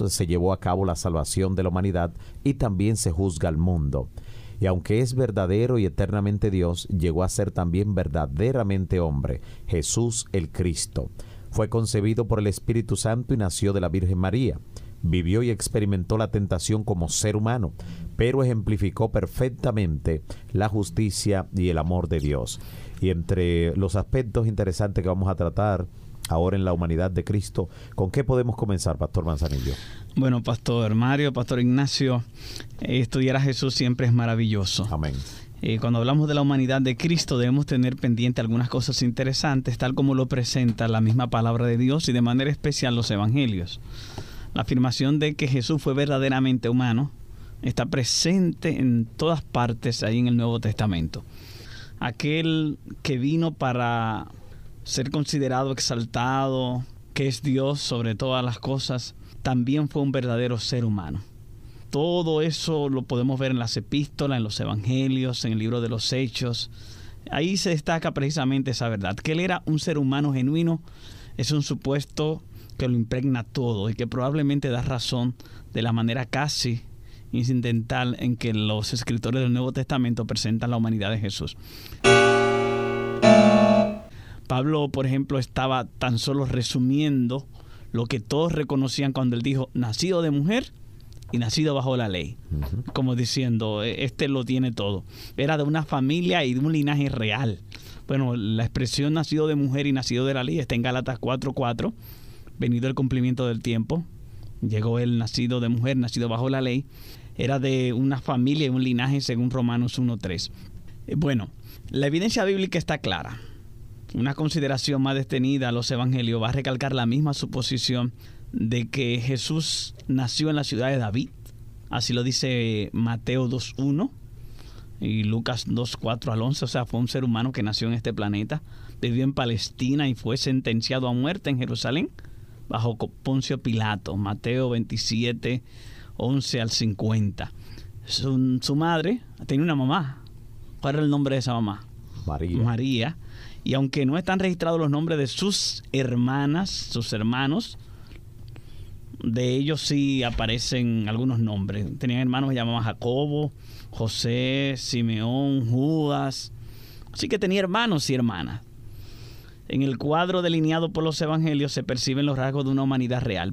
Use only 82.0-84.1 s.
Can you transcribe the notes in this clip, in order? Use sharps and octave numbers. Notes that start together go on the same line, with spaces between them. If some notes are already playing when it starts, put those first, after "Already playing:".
A#2 C#4 G4 F#5 C#6
A#2 G#3 A3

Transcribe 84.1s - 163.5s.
Pablo, por ejemplo, estaba tan solo resumiendo lo que todos reconocían cuando él dijo, nacido de mujer y nacido bajo la ley. Como diciendo, "E- este lo tiene todo. Era de una familia y de un linaje real. Bueno, la expresión nacido de mujer y nacido de la ley está en Gálatas 4.4, venido el cumplimiento del tiempo. Llegó el nacido de mujer, nacido bajo la ley. Era de una familia y un linaje según Romanos 1.3. Eh, Bueno, la evidencia bíblica está clara. Una consideración más detenida a los evangelios va a recalcar la misma suposición de que Jesús nació en la ciudad de David. Así lo dice Mateo 2.1 y Lucas 2.4 al 11. O sea, fue un ser humano que nació en este planeta, vivió en Palestina y fue sentenciado a muerte en Jerusalén bajo Poncio Pilato. Mateo 27, 11 al 50. Su, su madre tenía una mamá. ¿Cuál era el nombre de esa mamá? María. María. Y aunque no están registrados los nombres de sus hermanas, sus hermanos, de ellos sí aparecen algunos nombres. Tenían hermanos que llamaban Jacobo, José, Simeón, Judas. Así que tenía hermanos y hermanas. En el cuadro delineado por los evangelios se perciben los rasgos de una humanidad real.